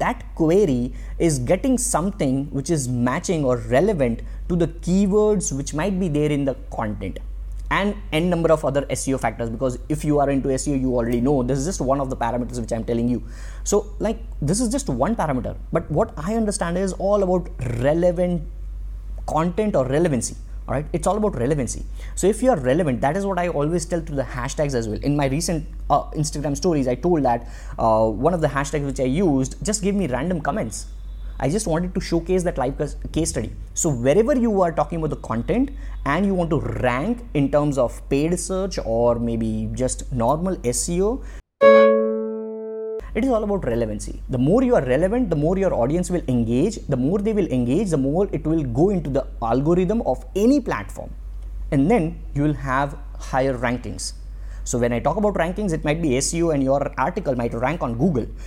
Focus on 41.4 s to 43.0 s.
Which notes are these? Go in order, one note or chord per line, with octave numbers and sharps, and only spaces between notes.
A3 C#5